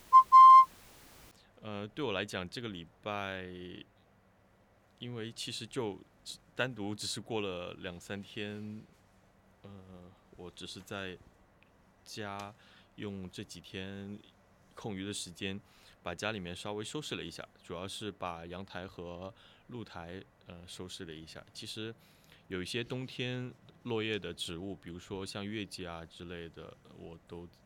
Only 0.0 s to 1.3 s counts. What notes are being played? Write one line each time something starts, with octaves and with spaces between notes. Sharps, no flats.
C6
C6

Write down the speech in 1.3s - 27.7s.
呃，对我来讲，这个礼拜，因为其实就单独只是过了两三天，呃，我只是在家用这几天。空余的时间，把家里面稍微收拾了一下，主要是把阳台和露台呃收拾了一下。其实有一些冬天落叶的植物，比如说像月季啊之类的，我都